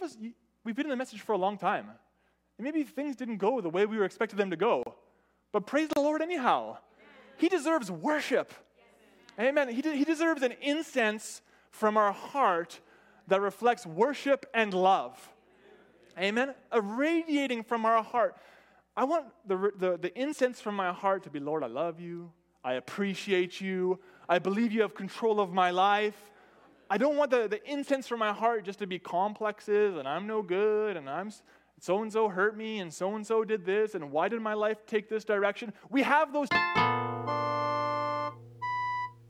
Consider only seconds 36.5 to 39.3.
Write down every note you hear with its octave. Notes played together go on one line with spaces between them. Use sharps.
F4 A5
A#2 B3 A4
D4 C6
B5